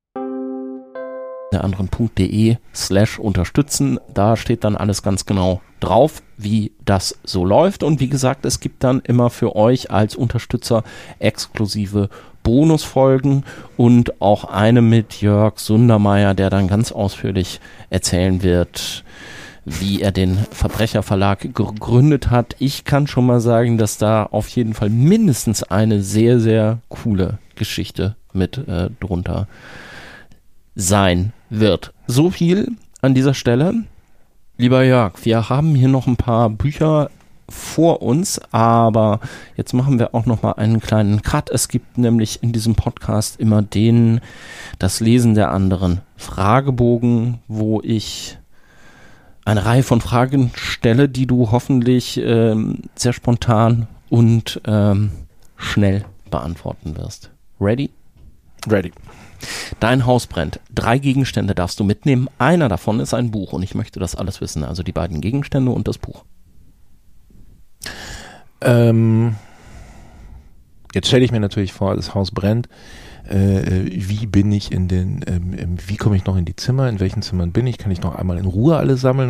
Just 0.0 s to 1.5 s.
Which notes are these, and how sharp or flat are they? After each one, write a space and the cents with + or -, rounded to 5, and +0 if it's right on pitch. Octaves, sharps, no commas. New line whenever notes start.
C4 +0 G4 +10
C5 -15 E5 +0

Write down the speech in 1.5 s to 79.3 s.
der anderen.de slash unterstützen. Da steht dann alles ganz genau drauf, wie das so läuft. Und wie gesagt, es gibt dann immer für euch als Unterstützer exklusive Bonusfolgen und auch eine mit Jörg Sundermeier, der dann ganz ausführlich erzählen wird, wie er den Verbrecherverlag gegründet hat. Ich kann schon mal sagen, dass da auf jeden Fall mindestens eine sehr, sehr coole Geschichte mit äh, drunter sein wird. So viel an dieser Stelle. Lieber Jörg, wir haben hier noch ein paar Bücher vor uns, aber jetzt machen wir auch noch mal einen kleinen Cut. Es gibt nämlich in diesem Podcast immer den das Lesen der anderen Fragebogen, wo ich eine Reihe von Fragen stelle, die du hoffentlich ähm, sehr spontan und ähm, schnell beantworten wirst. Ready? Ready. Dein Haus brennt. Drei Gegenstände darfst du mitnehmen. Einer davon ist ein Buch und ich möchte das alles wissen. Also die beiden Gegenstände und das Buch. Ähm, jetzt stelle ich mir natürlich vor, das Haus brennt. Äh, wie bin ich in den, ähm, ähm, wie komme ich noch in die Zimmer? In welchen Zimmern bin ich? Kann ich noch einmal in Ruhe alles sammeln